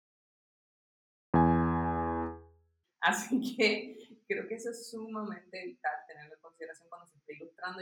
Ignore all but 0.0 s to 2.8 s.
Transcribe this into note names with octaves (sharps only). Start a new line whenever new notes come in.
E2 G#5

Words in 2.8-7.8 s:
Así que creo que eso es sumamente vital tenerlo en consideración cuando se esté ilustrando.